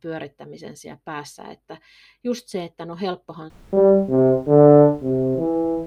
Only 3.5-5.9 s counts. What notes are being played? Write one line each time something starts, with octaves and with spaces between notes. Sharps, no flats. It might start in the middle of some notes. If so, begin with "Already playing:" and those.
G3
C3
D3
C3
E3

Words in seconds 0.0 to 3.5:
pyörittämisen siellä päässä, että just se, että no helppohan